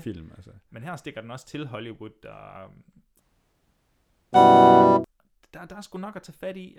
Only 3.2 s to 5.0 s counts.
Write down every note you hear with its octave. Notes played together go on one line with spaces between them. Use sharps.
F#2 B2 G3 E4 F#5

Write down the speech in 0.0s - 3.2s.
film. Altså. Men her stikker den også til Hollywood, og